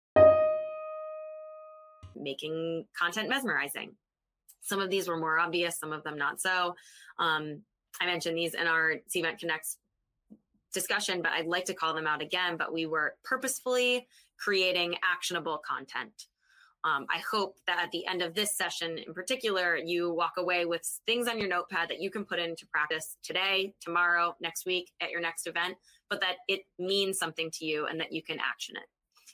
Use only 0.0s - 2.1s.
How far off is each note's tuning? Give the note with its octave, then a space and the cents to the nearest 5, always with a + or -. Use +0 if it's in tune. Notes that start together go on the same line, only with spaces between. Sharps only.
D#5 +0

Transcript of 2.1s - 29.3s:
making content mesmerizing. Some of these were more obvious, some of them not so. Um, I mentioned these in our Cvent Connects discussion, but I'd like to call them out again. But we were purposefully creating actionable content. Um, I hope that at the end of this session in particular, you walk away with things on your notepad that you can put into practice today, tomorrow, next week, at your next event, but that it means something to you and that you can action it.